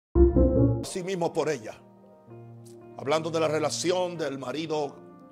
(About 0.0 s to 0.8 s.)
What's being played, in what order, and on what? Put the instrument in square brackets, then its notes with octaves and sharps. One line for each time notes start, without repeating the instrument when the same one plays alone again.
[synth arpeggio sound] C2 [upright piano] F4
[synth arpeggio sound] C2 [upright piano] C4
[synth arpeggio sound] A#2 [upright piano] C#4